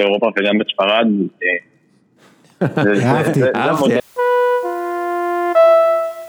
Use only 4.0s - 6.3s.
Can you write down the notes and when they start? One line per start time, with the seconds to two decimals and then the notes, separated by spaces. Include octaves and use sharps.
4.18 B4
4.64 F4
5.55 E5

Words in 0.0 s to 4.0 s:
באירופה וגם בספרד, אהבתי, אהבתי,